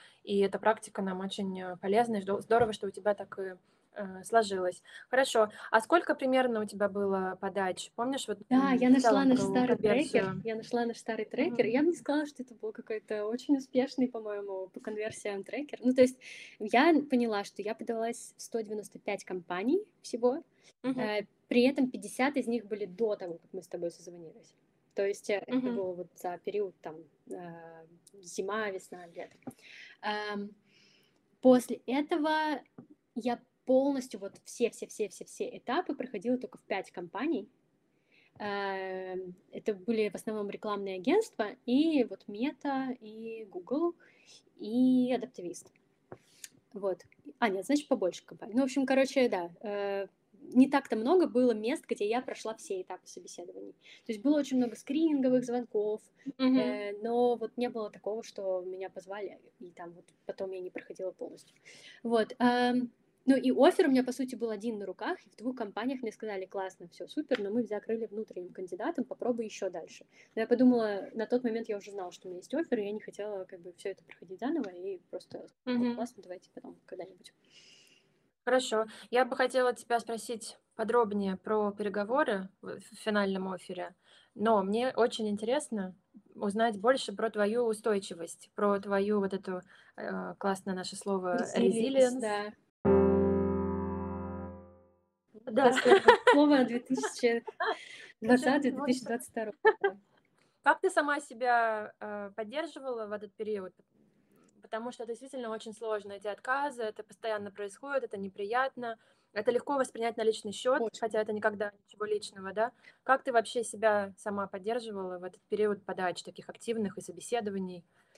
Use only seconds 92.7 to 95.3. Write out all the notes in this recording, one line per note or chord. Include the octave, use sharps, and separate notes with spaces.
F2 G3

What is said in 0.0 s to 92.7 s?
и эта практика нам очень э, полезна, и здорово, что у тебя так и сложилось. Хорошо. А сколько примерно у тебя было подач? Помнишь, вот Да, я нашла наш старый трекер. Я нашла наш старый трекер. Mm-hmm. Я бы не сказала, что это был какой-то очень успешный, по-моему, по конверсиям трекер. Ну, то есть я поняла, что я подавалась в 195 компаний всего. Mm-hmm. При этом 50 из них были до того, как мы с тобой созвонились. То есть mm-hmm. это было вот за период там э, зима, весна, лето. Эм, после этого я полностью вот все-все-все-все-все этапы проходила только в пять компаний. Эм, это были в основном рекламные агентства, и вот Мета, и Google, и Адаптивист. Вот. А, нет, значит, побольше компаний. Ну, в общем, короче, да, э, не так-то много было мест, где я прошла все этапы собеседований. То есть было очень много скрининговых звонков, mm-hmm. э, но вот не было такого, что меня позвали, и там вот потом я не проходила полностью. Вот. Э, ну и офер у меня, по сути, был один на руках, и в двух компаниях мне сказали, классно, все супер, но мы закрыли внутренним кандидатом, попробуй еще дальше. Но я подумала, на тот момент я уже знала, что у меня есть офер, и я не хотела как бы все это проходить заново, и просто mm-hmm. классно, давайте потом когда-нибудь. Хорошо. Я бы хотела тебя спросить подробнее про переговоры в финальном офере, но мне очень интересно узнать больше про твою устойчивость, про твою вот эту э, классное наше слово resilience. Да.